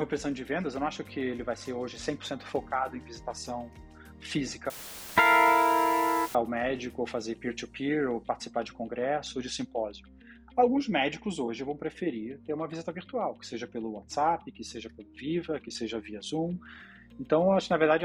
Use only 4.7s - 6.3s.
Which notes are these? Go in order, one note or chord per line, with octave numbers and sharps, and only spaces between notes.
E4 A4 A#4 F5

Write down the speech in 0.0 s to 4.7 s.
o representante de vendas, eu não acho que ele vai ser hoje 100% focado em visitação física